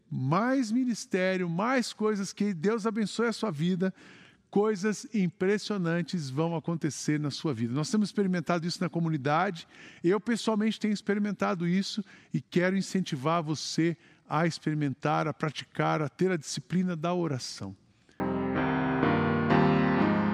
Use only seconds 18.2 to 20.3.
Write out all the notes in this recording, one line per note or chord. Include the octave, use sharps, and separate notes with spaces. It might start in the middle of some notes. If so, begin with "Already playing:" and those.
Already playing: F2 C3 G3 C4 D#4
C2 C3 D#3
G2 D#3 A#3 F4
D#2 D#3 G3 C4 F4
G#2 F3 G#3 D#4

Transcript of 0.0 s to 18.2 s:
mais ministério, mais coisas, que Deus abençoe a sua vida, coisas impressionantes vão acontecer na sua vida. Nós temos experimentado isso na comunidade, eu pessoalmente tenho experimentado isso e quero incentivar você a experimentar, a praticar, a ter a disciplina da oração.